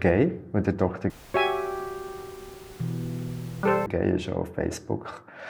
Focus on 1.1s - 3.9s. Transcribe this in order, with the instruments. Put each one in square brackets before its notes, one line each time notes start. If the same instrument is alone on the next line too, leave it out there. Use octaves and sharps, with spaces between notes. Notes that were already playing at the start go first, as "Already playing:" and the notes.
[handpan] F#4 G4 [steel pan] C#5 E5 G#5
[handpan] B2 E3
[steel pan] G3 A4 C5